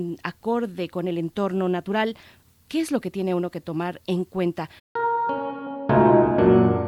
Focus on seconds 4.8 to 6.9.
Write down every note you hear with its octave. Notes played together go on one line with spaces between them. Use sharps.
A#4
C#4
C#2 B2 A3 D#4 F4 G#5
F#2 A#2 F#3 D4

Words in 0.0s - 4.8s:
acorde con el entorno natural, ¿Qué es lo que tiene uno que tomar en cuenta?